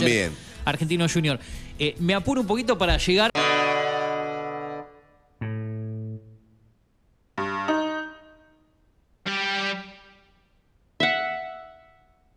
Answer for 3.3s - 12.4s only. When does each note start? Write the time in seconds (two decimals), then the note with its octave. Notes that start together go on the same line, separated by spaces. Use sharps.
3.35 B2 D3
5.41 A2
7.38 G2
7.68 D#4
9.27 G3 G4
11.00 E5 F#5